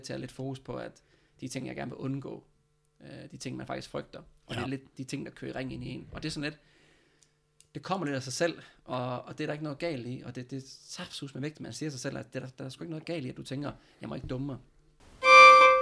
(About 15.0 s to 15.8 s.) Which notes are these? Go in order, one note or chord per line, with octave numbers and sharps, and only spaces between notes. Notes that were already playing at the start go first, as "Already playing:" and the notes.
C5 D6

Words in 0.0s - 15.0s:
til at have lidt fokus på, at de ting, jeg gerne vil undgå, øh, de ting, man faktisk frygter, og ja. det er lidt de ting, der kører ring ind i en. Og det er sådan lidt, det kommer lidt af sig selv, og, og det er der ikke noget galt i, og det, det er saftsus med vægt, man siger sig selv, at det, der, der er sgu ikke noget galt i, at du tænker, jeg må ikke dumme mig,